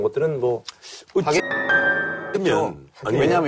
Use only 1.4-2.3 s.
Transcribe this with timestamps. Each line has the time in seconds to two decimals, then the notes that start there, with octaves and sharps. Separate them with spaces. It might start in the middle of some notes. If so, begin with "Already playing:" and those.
Already playing: A#6
1.51 A6
1.69 G6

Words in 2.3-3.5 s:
어쩌면 아니, 왜냐하면